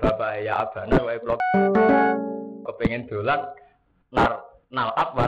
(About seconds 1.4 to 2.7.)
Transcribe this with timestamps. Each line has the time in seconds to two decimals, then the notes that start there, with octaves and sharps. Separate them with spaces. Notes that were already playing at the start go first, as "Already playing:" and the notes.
Already playing: F#5
1.54 G3
1.74 A3 F#5
1.89 C#4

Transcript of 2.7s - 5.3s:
kepengen dolan nar nalap wa